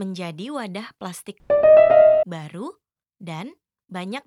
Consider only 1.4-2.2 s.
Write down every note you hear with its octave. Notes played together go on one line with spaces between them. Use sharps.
D5
D#5
E5
D#5 F5